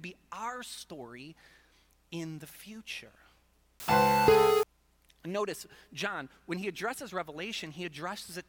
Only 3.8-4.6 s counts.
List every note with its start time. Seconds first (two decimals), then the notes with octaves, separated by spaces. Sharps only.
3.89 C#2 B4 C5 A5
4.28 G#4 A4